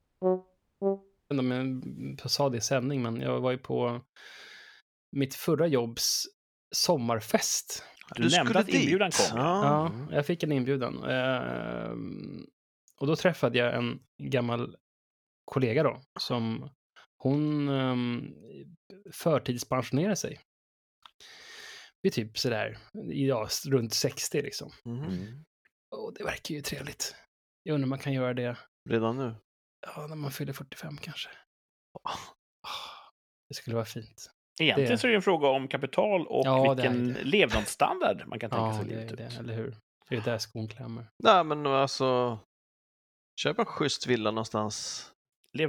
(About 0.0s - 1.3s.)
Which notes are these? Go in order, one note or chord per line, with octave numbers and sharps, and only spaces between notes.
F#3
G3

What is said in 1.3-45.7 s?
inte om jag sa det i sändning, men jag var ju på mitt förra jobbs sommarfest. Du nämnde att inbjudan kom. Ja, Ja. jag fick en inbjudan. Ehm, och då träffade jag en gammal kollega då, som hon um, förtidspensionerade sig. Vid typ sådär, ja, runt 60 liksom. Mm. Och det verkar ju trevligt. Jag undrar om man kan göra det Redan nu. ja, när man fyller 45 kanske. Ah, Det skulle vara fint. Egentligen Det- så är det en fråga om kapital och Ja, vilken det. levnadsstandard man kan tänka Ja, sig livet är det, ut. eller hur? Det är där skon klämmer. Nej, men alltså... Köp en schysst villa någonstans Lev